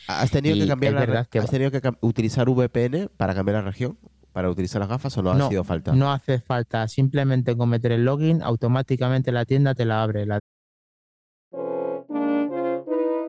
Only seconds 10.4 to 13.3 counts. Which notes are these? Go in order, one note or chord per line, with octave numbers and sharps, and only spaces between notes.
C3 F3 C#4 A4 B4 C5
D#3 G#3 A#3 D4
C#3 C#4 F4 C5
D#4 E4 B4